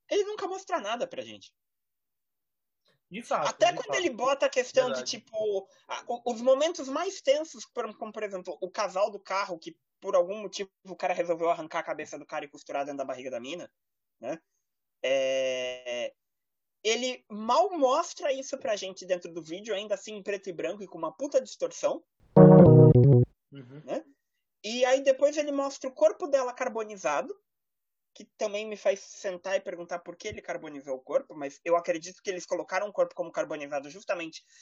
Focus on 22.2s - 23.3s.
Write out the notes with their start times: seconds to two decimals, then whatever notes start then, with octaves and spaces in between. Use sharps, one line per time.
22.37 D#3 F#3
22.59 F3
22.66 B2 D#3
22.95 B2
23.04 C#3
23.13 B2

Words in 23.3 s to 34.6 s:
uhum. né? E aí depois ele mostra o corpo dela carbonizado, que também me faz sentar e perguntar por que ele carbonizou o corpo, mas eu acredito que eles colocaram o corpo como carbonizado justamente